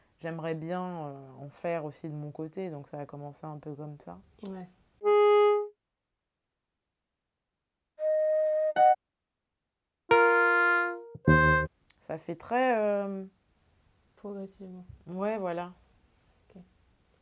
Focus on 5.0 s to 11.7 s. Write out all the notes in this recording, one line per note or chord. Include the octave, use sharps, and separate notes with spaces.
G#4
D#5
D#5 F#5
F4 A#4
D#2 C5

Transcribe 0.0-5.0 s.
j'aimerais bien euh, en faire aussi de mon côté. Donc, ça a commencé un peu comme ça. Ouais.